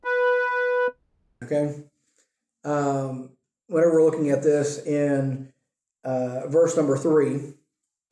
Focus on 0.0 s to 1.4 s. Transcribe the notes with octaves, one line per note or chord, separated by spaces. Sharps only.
B4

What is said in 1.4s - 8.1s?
Okay, um, whenever we're looking at this in uh, verse number three,